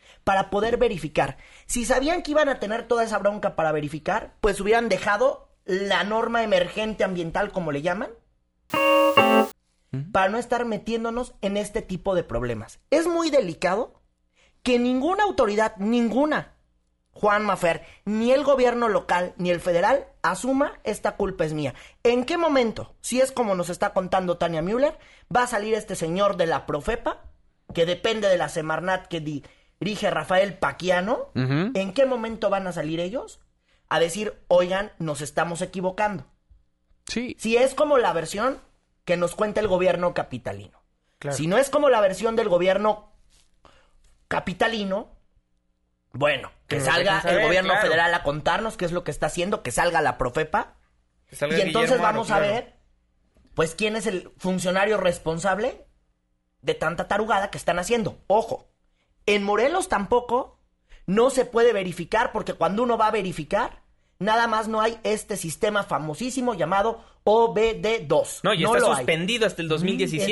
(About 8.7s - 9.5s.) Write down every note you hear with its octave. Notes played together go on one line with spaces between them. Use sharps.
D#4 C#5
A3 C4 G4 A4 C#5